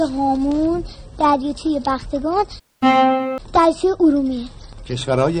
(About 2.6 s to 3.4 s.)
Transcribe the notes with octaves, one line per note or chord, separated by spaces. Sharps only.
C4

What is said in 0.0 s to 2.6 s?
هامون دریاچه بختگان